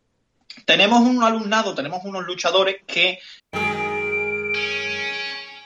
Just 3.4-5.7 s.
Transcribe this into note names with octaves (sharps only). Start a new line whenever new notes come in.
F#2 D#3 F#3 G#3 G#4 D7
C#4